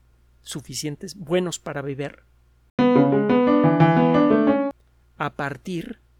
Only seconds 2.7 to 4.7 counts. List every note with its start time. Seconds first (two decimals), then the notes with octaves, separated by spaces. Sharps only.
2.79 B3
2.95 C#3
3.12 G#3
3.29 B3
3.47 D4
3.64 E3
3.80 E3
3.96 B3
4.14 D4
4.30 A3
4.47 C#4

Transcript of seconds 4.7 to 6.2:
a partir